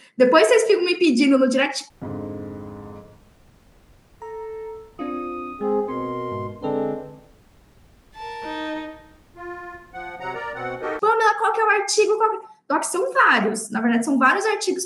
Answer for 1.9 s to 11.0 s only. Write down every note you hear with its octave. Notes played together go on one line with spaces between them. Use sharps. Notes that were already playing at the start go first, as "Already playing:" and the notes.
F2 G#2 D3
A4 A#5
C4 D4 F4 D#6
G#3 C4 G#4
B2 C4 A#4 C6
G#2
D3 G#3 C4 D4 A4 B4
A#4 A5
D#4
F4
F3 F#5
C3 F#3 F#5 A#5
A#4 D5 A#5
B2 C4 F#5
D#4 F#4 G4 A4 A#4 D#5